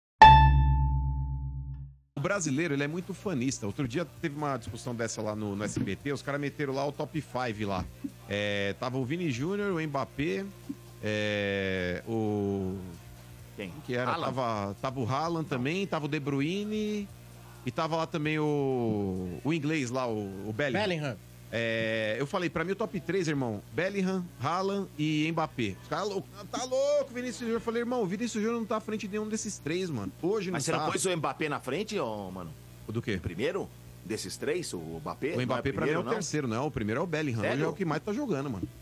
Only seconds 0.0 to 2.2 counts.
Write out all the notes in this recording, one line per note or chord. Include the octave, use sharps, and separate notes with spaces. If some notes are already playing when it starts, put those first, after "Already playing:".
C2 C#3 A5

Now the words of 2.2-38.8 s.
o brasileiro, ele é muito fanista. Outro dia teve uma discussão dessa lá no, no SBT, os caras meteram lá o top 5 lá. É, tava o Vini Júnior, o Mbappé, é, o... Quem? Que era? Haaland. Tava, tava o Haaland também, tava o De Bruyne e tava lá também o, o inglês lá, o, o Bellingham. Bellingham. É, eu falei, pra mim o top 3, irmão, Bellingham, Haaland e Mbappé. Os caras loucos, tá louco, Vinícius Júnior. Eu falei, irmão, o Vinícius Júnior não tá à frente de nenhum desses três, mano. Hoje não Mas você tá. não pôs o Mbappé na frente, ô, mano? O do quê? Primeiro? Desses três, o Mbappé? O Mbappé pra mim é o não? terceiro, não. O primeiro é o Bellingham. Sério? Hoje é o que mais tá jogando, mano.